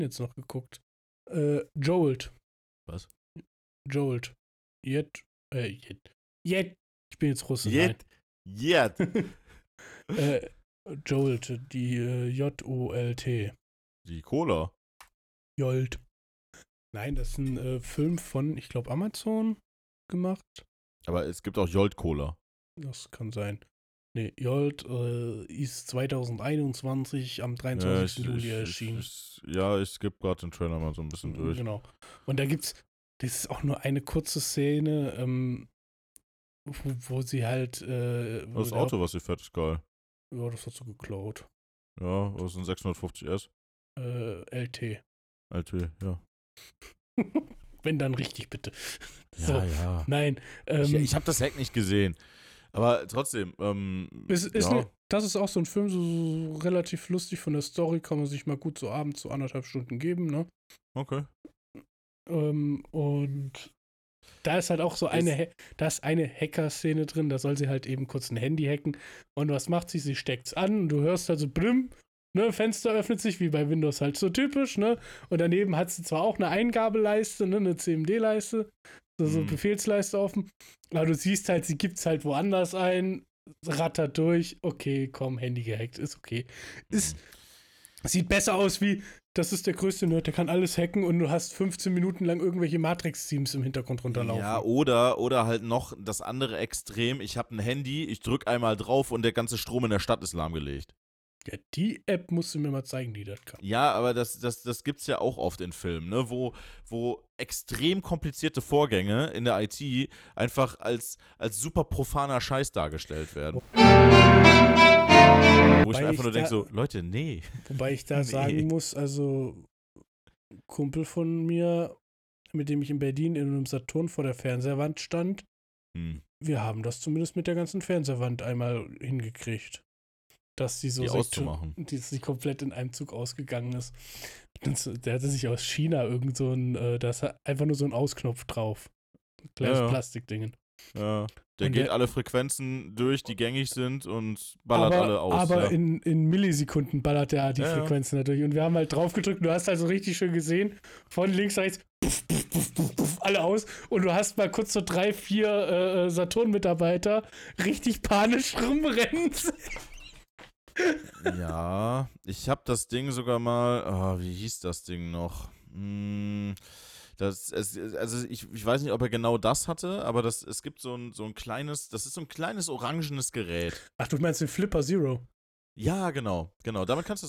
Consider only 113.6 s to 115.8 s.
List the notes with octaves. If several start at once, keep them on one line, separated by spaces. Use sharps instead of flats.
E2 B2 G3 A#3 G4 A4
F4 G4
E4
E4
F2 D3 F3 A3 D#4 F4
E4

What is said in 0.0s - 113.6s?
jetzt noch geguckt. Äh, Jolt. Was? Jolt. Jet, äh, Jet. Jet. Ich bin jetzt Russe. Jet. Jet. Nein. Äh, Jolt, die äh, J-O-L-T. Die Cola. Jolt. Nein, das ist ein äh, Film von, ich glaube, Amazon gemacht. Aber es gibt auch Jolt Cola. Das kann sein. Nee, Jolt äh, ist 2021 am 23. ich- Juli erschienen. Ich, ich, ja, ich skippe gerade den Trailer mal so ein bisschen durch. Genau. Und da gibt's, das ist auch nur eine kurze Szene, ähm, wo, wo sie halt. Äh, wo Das Auto, was sie fährt, ist geil. Ja, das hat sie geklaut. Ja, das ist ein 650S. Äh, LT. LT, ja. Wenn dann richtig, bitte. Ja, So. ja. Nein. Ähm, Ich, ich habe das Hack nicht gesehen. Aber trotzdem, ähm, ist, ist ja. ne, das ist auch so ein Film, so, so relativ lustig von der Story, kann man sich mal gut so abends so anderthalb Stunden geben, ne? okay. Ähm, und da ist halt auch so eine, da ist eine Hacker-Szene drin, da soll sie halt eben kurz ein Handy hacken. Und was macht sie? Sie steckt's an und du hörst halt so blüm, ne, Fenster öffnet sich, wie bei Windows halt so typisch, ne? Und daneben hat sie zwar auch eine Eingabeleiste, ne, eine CMD-Leiste, so, so Mhm. Befehlsleiste offen, aber du siehst halt, sie gibt's halt woanders ein, rattert durch, okay, komm, Handy gehackt, ist okay. Ist, Sieht besser aus wie, das ist der größte Nerd, der kann alles hacken und du hast 15 Minuten lang irgendwelche Matrix-Teams im Hintergrund runterlaufen. Ja, oder, oder halt noch das andere Extrem. Ich habe ein Handy, ich drück einmal drauf und der ganze Strom in der Stadt ist lahmgelegt. Ja, die App musst du mir mal zeigen, die das kann. Ja, aber das, das, das gibt's ja auch oft in Filmen, ne? wo, wo extrem komplizierte Vorgänge in der IT einfach als, als super profaner Scheiß dargestellt werden.